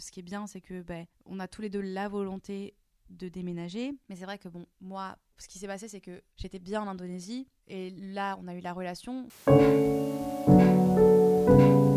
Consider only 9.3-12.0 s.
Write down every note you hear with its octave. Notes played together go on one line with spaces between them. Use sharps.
D3 A3 C#4 C#5
D3 F#3 B3
A4
C#3 G3 B3 B4